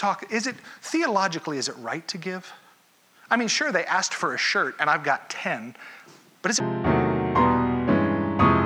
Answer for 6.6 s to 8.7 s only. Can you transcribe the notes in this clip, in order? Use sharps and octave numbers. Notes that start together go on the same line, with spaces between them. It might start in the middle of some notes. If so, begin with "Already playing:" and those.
Already playing: C3 F3 G#3 C4
E2 C3 D#3 F#3 A3
E2 B2 G3 B3 A#5 C6
G2 E3 G#3 C#4
F2 C3 E3 G#3 C#6 D#6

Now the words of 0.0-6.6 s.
talk. Is it, theologically, is it right to give? I mean, sure, they asked for a shirt and I've got 10, but is